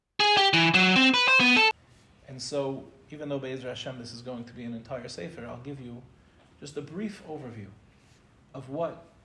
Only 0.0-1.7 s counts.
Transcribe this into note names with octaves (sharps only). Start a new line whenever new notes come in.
G#4
G4
E3
F#3
C4
B4
C5
B3
A4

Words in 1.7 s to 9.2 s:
And so, even though Be'ezra Hashem, this is going to be an entire Sefer, I'll give you just a brief overview of what